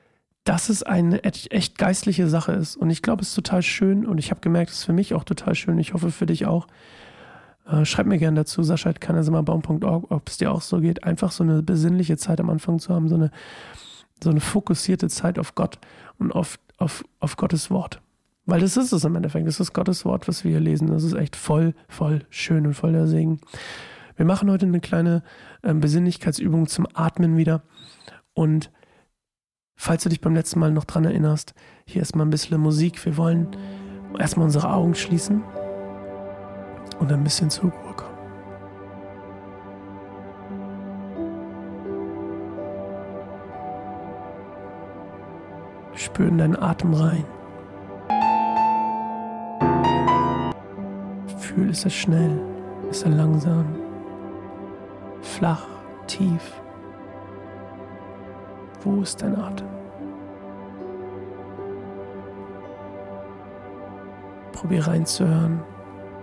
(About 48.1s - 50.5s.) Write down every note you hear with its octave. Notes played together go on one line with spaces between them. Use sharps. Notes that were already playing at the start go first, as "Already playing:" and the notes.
Already playing: A3 F5 G5 G#5
A5
A5
E2 C#3 F3 A5
A#5
B5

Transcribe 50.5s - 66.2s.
Fühl, ist er schnell, ist er langsam, flach, tief. Wo ist dein Atem? Probier reinzuhören,